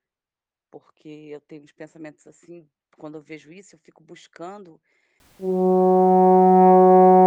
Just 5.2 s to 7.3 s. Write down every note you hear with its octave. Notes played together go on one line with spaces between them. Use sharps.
F#3